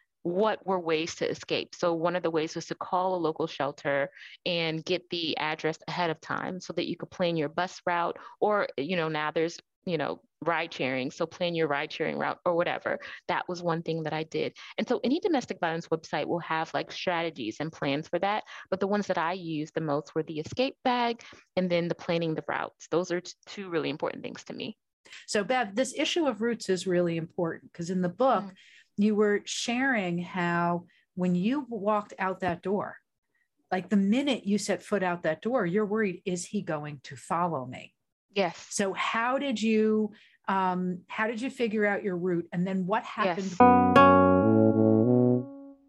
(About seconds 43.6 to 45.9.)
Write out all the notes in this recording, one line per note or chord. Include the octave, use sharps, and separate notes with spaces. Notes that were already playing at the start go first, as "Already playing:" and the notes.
Already playing: F#2 B3
F#2 C#4
A2
A2
B2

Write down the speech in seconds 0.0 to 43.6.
what were ways to escape. So one of the ways was to call a local shelter and get the address ahead of time so that you could plan your bus route or you know now there's you know, ride sharing. So plan your ride sharing route or whatever. That was one thing that I did. And so any domestic violence website will have like strategies and plans for that. But the ones that I used the most were the escape bag and then the planning the routes. Those are two really important things to me. So, Bev, this issue of routes is really important because in the book, mm. You were sharing how when you walked out that door, like the minute you set foot out that door, you're worried, is he going to follow me? Yes. So how did you um, how did you figure out your route, and then what happened yes.